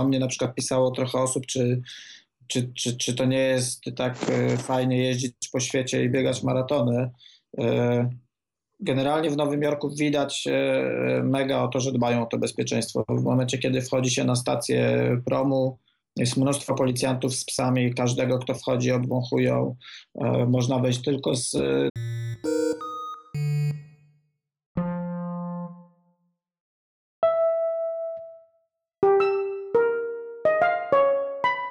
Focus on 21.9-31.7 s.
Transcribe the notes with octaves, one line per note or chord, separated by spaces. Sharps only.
A#2
D#4 A#4 B4
D#6
D3
F3
E5
G4
E6
A#4
D#5
F5
C#5
B5